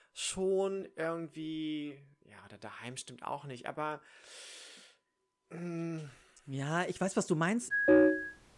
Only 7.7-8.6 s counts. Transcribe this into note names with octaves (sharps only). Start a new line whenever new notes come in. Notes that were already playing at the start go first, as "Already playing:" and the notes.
Already playing: G#6
D#4 F#4 C#5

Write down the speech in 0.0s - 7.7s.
schon irgendwie, ja, oder daheim stimmt auch nicht, aber Ja, ich weiß, was du meinst.